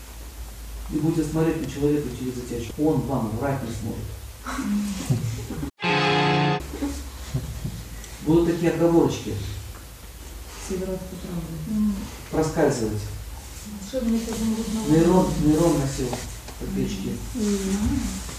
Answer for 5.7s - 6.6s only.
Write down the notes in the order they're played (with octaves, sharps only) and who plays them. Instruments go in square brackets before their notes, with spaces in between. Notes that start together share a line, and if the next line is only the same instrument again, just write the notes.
[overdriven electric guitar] D3 F3 [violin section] G#4 A5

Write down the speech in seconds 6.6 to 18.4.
Будут такие оговорочки проскальзывать. Нейрон, нейрон носил такие очки.